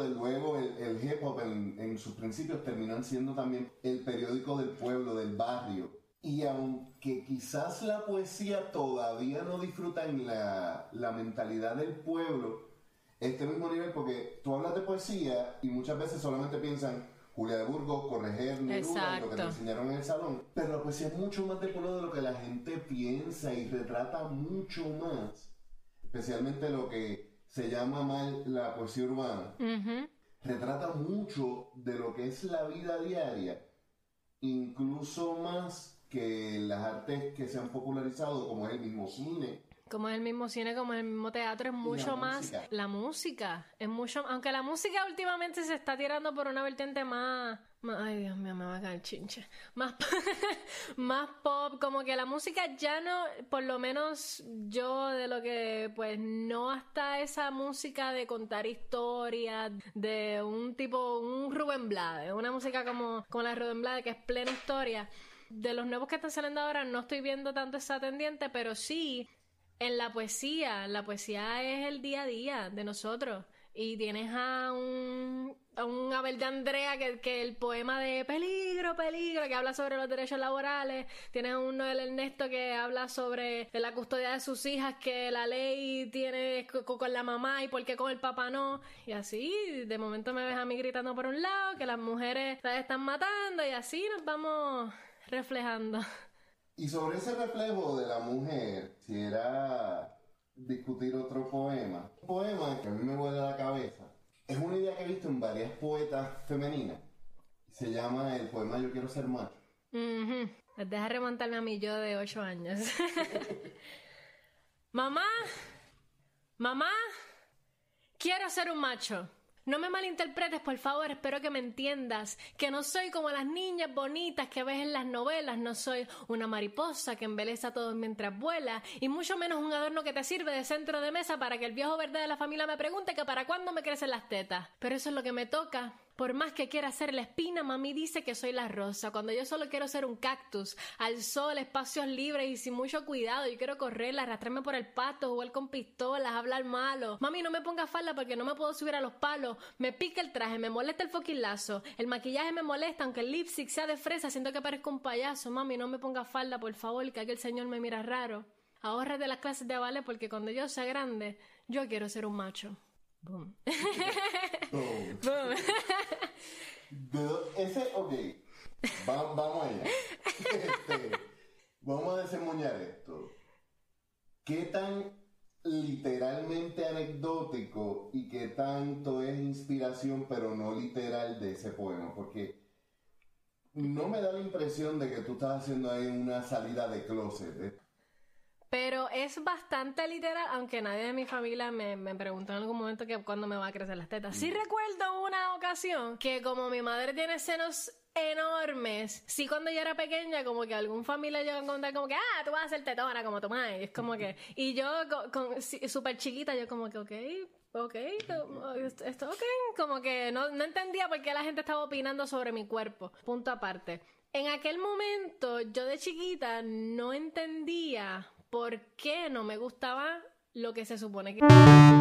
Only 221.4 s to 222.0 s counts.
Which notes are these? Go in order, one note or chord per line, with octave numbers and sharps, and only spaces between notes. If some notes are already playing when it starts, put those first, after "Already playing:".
Already playing: D4
B2
D3